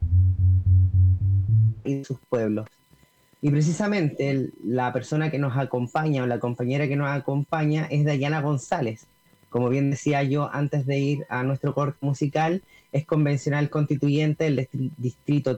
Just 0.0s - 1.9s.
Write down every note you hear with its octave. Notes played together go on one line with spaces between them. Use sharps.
E2
F#2
F#2
F#2
F#2
G2
A2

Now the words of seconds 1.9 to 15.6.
y de sus pueblos. Y precisamente la persona que nos acompaña o la compañera que nos acompaña es Dayana González. Como bien decía yo antes de ir a nuestro corte musical, es convencional constituyente del Distrito